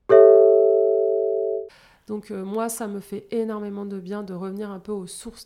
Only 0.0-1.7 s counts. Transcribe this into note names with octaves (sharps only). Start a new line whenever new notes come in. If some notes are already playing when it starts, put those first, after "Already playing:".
G4 A4 C#5 E5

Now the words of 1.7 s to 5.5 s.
Donc euh, moi, ça me fait énormément de bien de revenir un peu aux sources